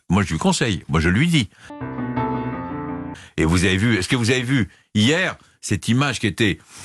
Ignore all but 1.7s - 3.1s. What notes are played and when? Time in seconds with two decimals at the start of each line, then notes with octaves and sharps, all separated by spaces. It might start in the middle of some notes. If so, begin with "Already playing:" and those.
Already playing: D4
1.81 C2
1.98 B2
2.16 C2 A4
2.35 B2
2.53 F2
2.70 D3
2.88 F2